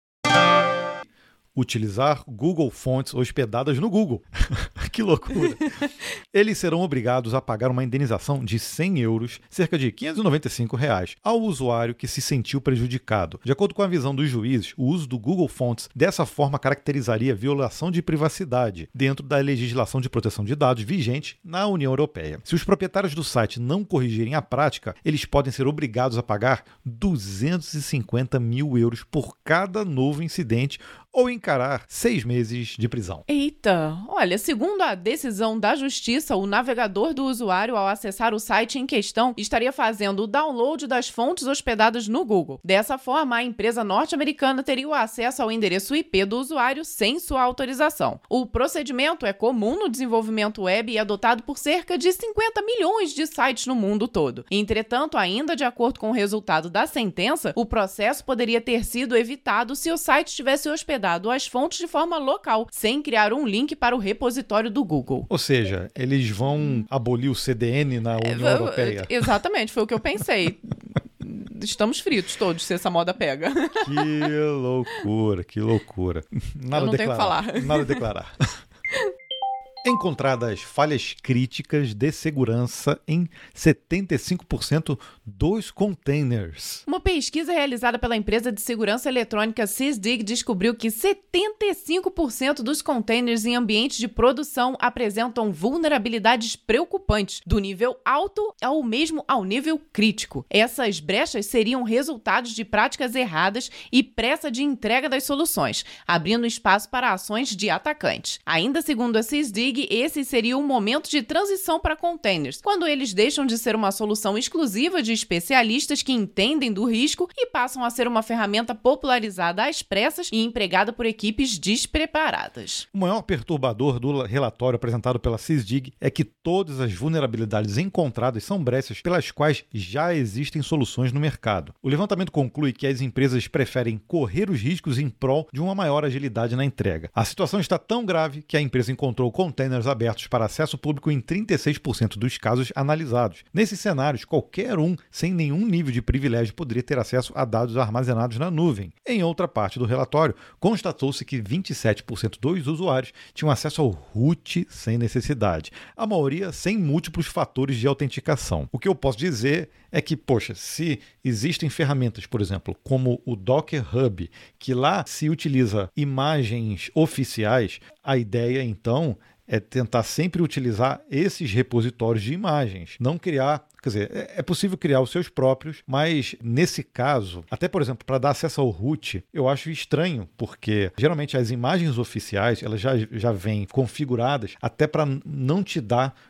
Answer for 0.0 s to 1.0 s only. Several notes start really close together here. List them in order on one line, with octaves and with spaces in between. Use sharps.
D4 G4 F3